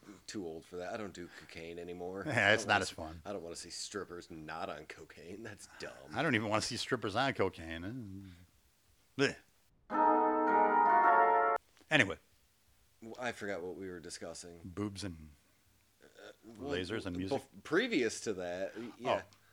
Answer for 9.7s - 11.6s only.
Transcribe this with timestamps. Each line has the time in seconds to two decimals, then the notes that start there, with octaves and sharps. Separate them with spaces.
9.90 G#3 B3 D#4 A4
10.47 G3 G#3 A#4 B4
10.85 F4 F#4
11.03 A4 A#4 C#5 F5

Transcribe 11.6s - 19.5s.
Anyway, I forgot what we were discussing. boobs and lasers and music. previous to that, yeah.